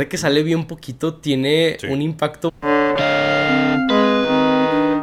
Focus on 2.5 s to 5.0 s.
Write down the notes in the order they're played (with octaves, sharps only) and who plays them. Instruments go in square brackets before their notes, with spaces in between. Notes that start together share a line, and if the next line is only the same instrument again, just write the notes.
[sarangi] D3 [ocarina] C#5
[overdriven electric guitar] D3 D#5 [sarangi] F5
[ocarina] C4
[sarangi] G#3 [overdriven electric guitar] B4
[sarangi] D#3 [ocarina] C4
[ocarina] D4